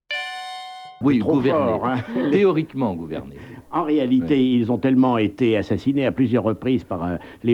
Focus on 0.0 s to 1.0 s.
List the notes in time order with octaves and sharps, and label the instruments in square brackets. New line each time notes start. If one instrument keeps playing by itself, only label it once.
[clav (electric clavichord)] D5 [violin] F#5 C6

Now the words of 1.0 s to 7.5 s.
Oui, peu trop gouverner. fort. hein. Théoriquement gouvernés. En réalité, ils ont tellement été assassinés à plusieurs reprises par euh, les